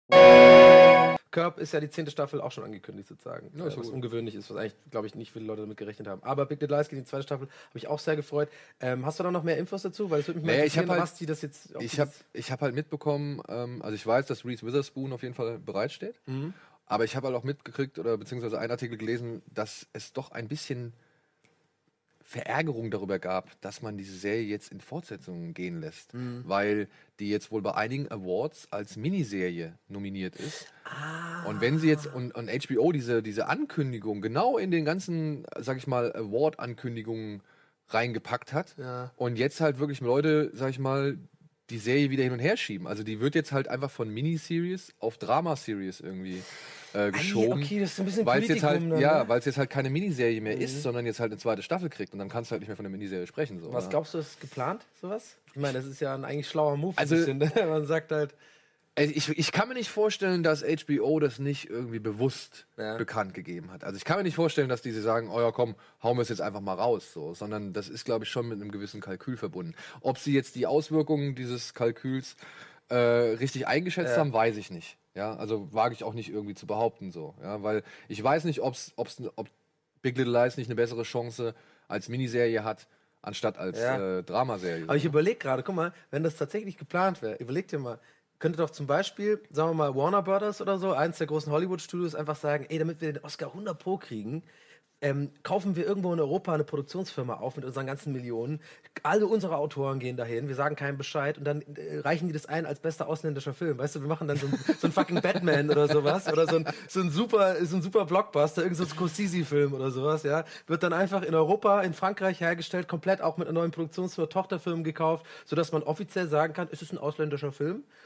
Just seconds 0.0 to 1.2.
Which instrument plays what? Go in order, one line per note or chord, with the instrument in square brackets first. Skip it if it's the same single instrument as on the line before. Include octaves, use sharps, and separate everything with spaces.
[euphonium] B2 [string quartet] E3 B3 B4 [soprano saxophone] C#5 [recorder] F#5